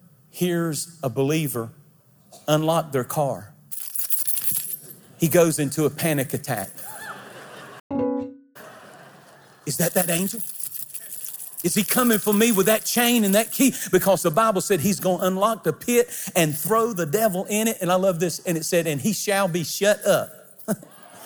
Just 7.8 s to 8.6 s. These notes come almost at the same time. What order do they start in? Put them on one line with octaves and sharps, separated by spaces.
C#4 B3 B4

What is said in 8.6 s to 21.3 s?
Is that that angel? Is he coming for me with that chain and that key? Because the Bible said he's going to unlock the pit and throw the devil in it. And I love this. And it said, and he shall be shut up.